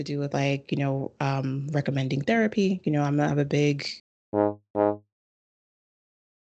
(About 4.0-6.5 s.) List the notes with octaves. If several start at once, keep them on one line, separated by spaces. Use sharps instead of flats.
G#2
G#2